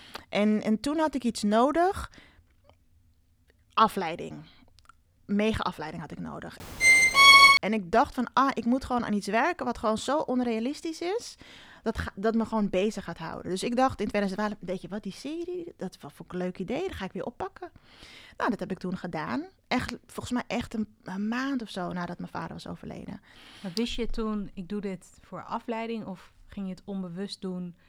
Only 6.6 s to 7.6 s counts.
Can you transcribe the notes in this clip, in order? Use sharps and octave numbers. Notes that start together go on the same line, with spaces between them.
C7
C#6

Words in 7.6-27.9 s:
En ik dacht van, ah, ik moet gewoon aan iets werken wat gewoon zo onrealistisch is. Dat, ga- dat me gewoon bezig gaat houden. Dus ik dacht in 2012, weet je wat, die serie, dat was voor een leuk idee. Dat ga ik weer oppakken. Nou, dat heb ik toen gedaan. Echt, volgens mij echt een, een maand of zo nadat mijn vader was overleden. Maar wist je toen, ik doe dit voor afleiding of ging je het onbewust doen?